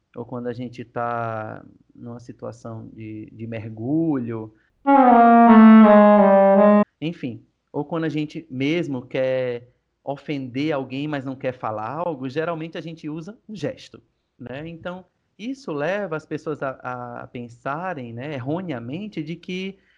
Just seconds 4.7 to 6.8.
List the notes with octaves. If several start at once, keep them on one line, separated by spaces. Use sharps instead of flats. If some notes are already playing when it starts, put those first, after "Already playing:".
C#4
C4
B3
A#3
A3
G#3
G3
G#3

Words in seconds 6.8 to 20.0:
enfim, ou quando a gente mesmo quer ofender alguém, mas não quer falar algo, geralmente a gente usa um gesto, né? Então, isso leva as pessoas a, a pensarem, né, erroneamente, de que